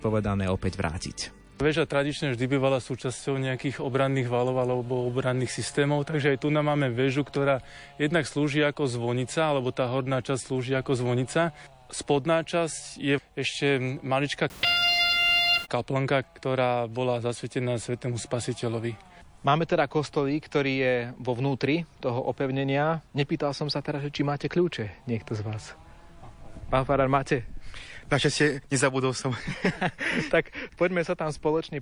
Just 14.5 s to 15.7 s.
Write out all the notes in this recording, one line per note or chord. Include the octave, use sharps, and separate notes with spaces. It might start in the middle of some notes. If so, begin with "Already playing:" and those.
F5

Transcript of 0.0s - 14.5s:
povedané opäť vrátiť. Väža tradične vždy bývala súčasťou nejakých obranných valov alebo obranných systémov, takže aj tu nám máme väžu, ktorá jednak slúži ako zvonica, alebo tá horná časť slúži ako zvonica. Spodná časť je ešte maličká